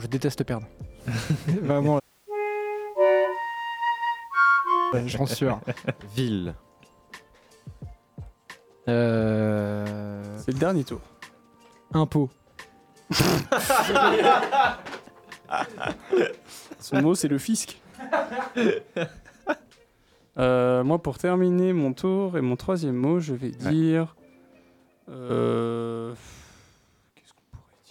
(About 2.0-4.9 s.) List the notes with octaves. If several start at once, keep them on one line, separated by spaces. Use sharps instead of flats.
G#4
F#4 D5 A#5 B5
A#5
C#6 F6 G6
F4 C6 C#6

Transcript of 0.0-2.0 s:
je déteste perdre. Vraiment,